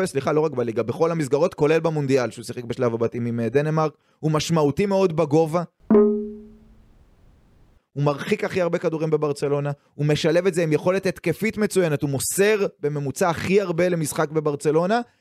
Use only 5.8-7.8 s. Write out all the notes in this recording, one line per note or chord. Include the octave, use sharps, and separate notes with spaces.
A3 G#4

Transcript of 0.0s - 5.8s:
סליחה, לא רק בליגה, בכל המסגרות, כולל במונדיאל, שהוא שיחק בשלב הבתים עם דנמרק, הוא משמעותי מאוד בגובה,